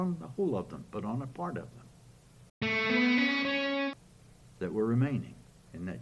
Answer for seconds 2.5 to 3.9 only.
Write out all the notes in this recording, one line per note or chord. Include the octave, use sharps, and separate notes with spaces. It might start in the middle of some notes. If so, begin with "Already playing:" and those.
A3
B3
C#4
C#4